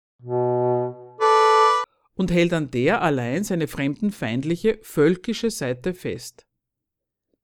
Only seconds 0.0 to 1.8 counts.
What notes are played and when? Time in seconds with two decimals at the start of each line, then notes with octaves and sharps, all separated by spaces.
0.22 B2
1.21 A4 B4 D5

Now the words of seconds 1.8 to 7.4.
und hält an der allein seine fremdenfeindliche, völkische Seite fest.